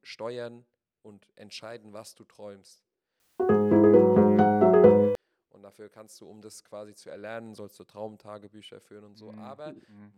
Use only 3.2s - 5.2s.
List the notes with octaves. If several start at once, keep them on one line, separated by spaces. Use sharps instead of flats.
F#4
G#2 G#4
G#2 E4
G#4
F#3 B4
G#2
G#2 F#5
F#3 E5
G#4
G#2 B4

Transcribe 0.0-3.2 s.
steuern und entscheiden, was du träumst.